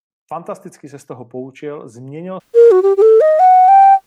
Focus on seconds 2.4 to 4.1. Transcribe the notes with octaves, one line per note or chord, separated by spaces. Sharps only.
A#4
F#4
G4
G4
A4
D#5
F#5
G5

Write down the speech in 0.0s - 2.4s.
fantasticky se z toho poučil, změnil